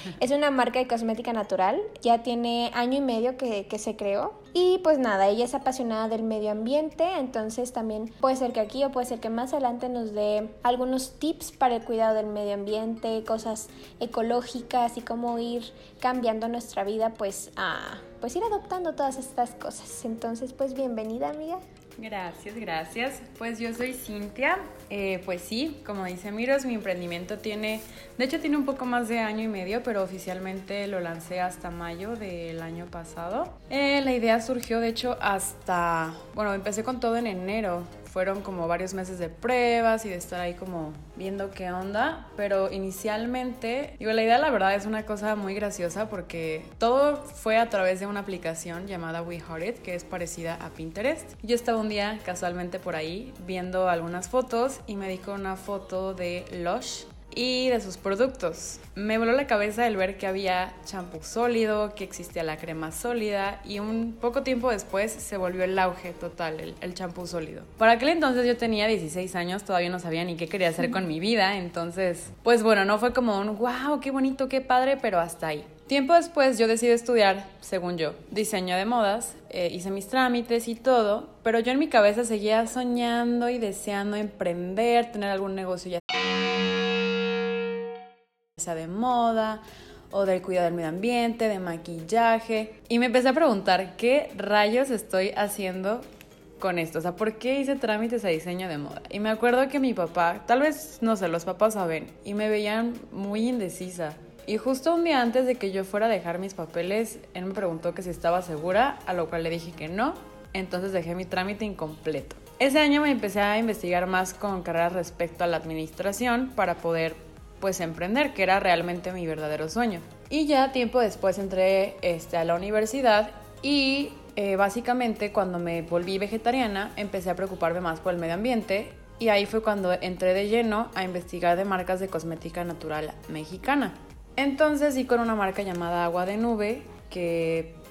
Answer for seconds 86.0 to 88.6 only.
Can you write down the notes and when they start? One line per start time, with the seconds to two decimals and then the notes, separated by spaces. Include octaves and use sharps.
86.10 A#4 F#5